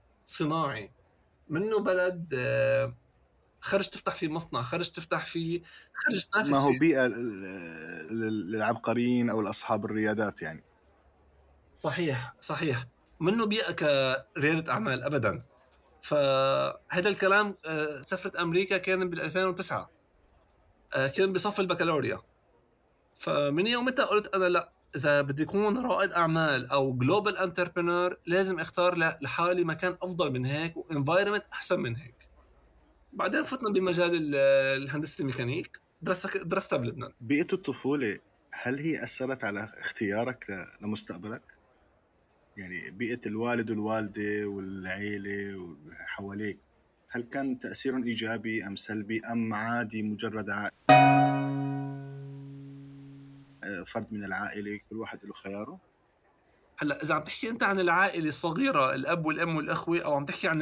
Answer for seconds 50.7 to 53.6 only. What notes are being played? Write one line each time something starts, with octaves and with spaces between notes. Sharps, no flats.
C#3 D#5 F#5